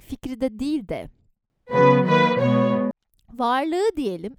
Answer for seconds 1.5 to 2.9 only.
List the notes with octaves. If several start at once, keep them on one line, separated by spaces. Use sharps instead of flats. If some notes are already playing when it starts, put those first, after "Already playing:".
C#3 F#3 B3 B4
D#3 A#3 B4
B2 G#3 B3 C#5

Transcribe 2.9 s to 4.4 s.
varlığı diyelim.